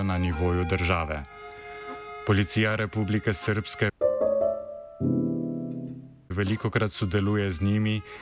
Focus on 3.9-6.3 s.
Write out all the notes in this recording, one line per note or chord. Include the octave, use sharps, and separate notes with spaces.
C5 D5
C#5 D#5
D5 E5
C3 E3 G#3 B3 D4